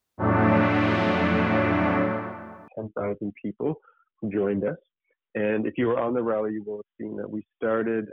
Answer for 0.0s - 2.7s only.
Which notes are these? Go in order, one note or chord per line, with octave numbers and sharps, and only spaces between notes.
F2 A2 F#3 A3 D4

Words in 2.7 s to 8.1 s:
10,000 people who joined us. And if you were on the rally, you will have seen that we started